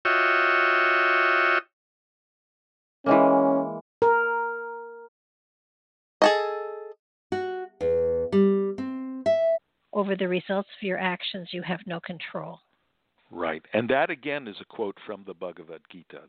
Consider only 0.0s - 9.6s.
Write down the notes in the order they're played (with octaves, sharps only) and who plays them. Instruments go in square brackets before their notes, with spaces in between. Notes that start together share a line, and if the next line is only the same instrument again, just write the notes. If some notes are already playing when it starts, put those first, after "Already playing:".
[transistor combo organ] F4 F#4 C#5 D#5 E5 G5
[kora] E3 G#3 A#3 [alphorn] C#4
[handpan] A#4
[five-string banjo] G#4 A4 D#5
[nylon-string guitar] F#4
E2
G3
C4
E5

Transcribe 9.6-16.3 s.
Over the results of your actions, you have no control. Right, and that again is a quote from the Bhagavad Gita.